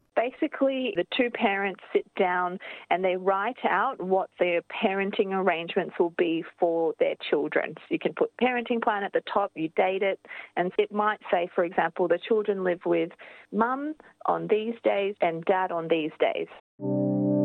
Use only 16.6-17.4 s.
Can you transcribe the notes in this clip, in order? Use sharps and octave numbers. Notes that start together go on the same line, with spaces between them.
C3 G3 D4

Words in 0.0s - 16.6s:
basically the two parents sit down and they write out what their parenting arrangements will be for their children. So you can put parenting plan at the top, you date it, and it might say, for example, the children live with mum on these days and dad on these days.